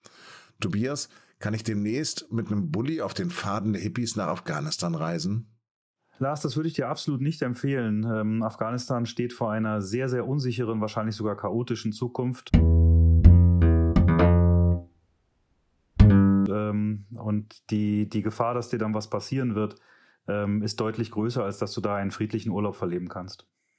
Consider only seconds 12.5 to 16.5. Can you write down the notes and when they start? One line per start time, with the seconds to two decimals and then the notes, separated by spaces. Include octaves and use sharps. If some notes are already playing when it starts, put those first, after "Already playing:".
12.54 E2
13.24 F2
13.61 E2
13.96 F2
14.08 E2
14.19 F2
16.00 G#2
16.10 G2